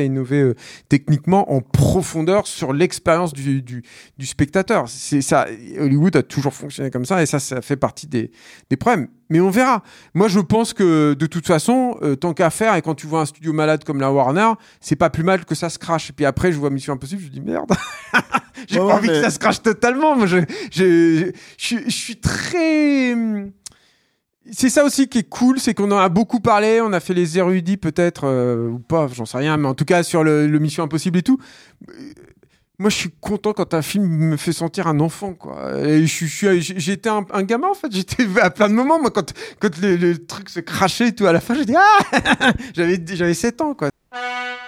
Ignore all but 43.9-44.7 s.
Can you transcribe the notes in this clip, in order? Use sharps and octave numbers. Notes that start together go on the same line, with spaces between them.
B3